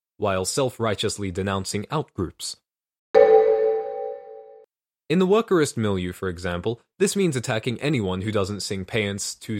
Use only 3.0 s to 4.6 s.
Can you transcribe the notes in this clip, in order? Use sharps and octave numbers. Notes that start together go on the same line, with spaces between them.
A4 B4 C#5 G5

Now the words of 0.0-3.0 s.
while self righteously denouncing out groups.